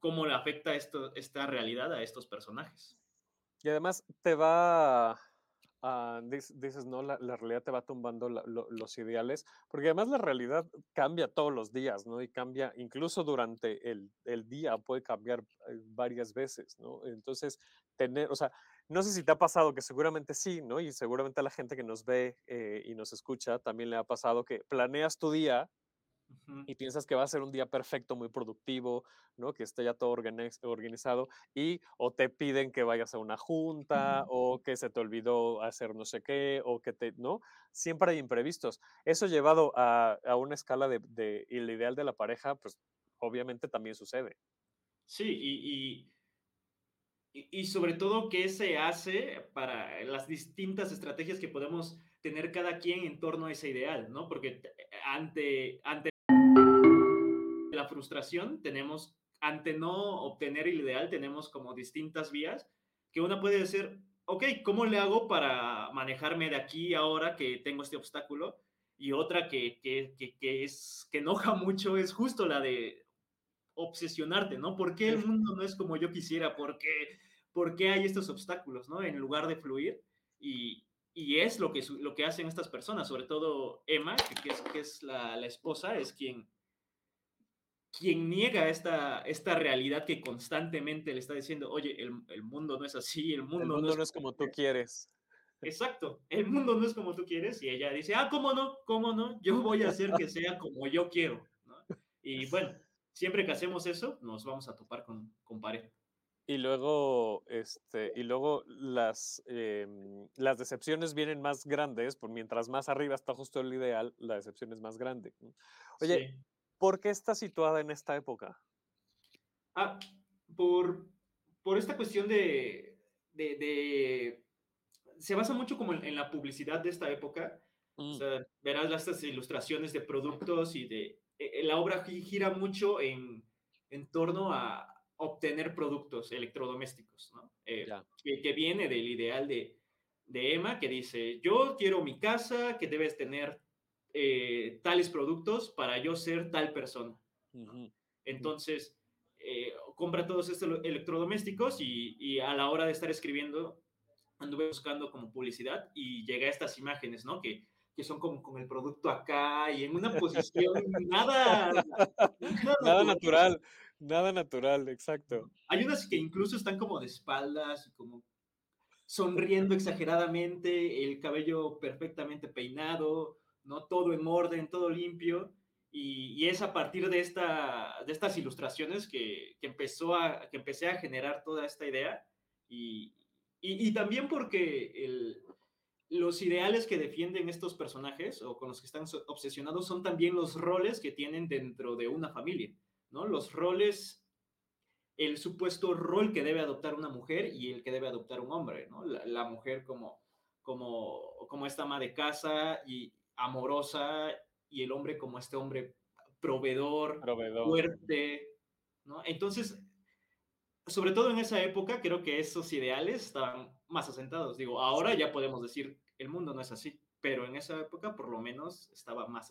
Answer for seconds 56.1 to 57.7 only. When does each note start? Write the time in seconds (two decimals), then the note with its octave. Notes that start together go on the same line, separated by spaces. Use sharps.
56.29 C4
56.56 G4
56.84 E4